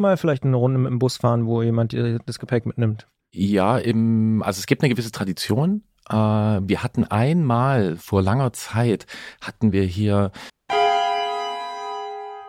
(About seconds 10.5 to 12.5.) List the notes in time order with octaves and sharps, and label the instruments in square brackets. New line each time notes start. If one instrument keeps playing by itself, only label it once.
[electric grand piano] G#4 F5 G5 [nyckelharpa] B5